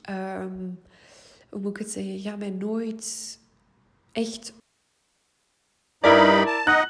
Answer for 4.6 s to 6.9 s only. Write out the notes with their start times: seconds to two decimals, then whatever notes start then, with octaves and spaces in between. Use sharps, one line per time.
6.04 G2 D#4 E4 A#4 D5 B5
6.47 A5
6.67 D#4 D#5 F#5 F#6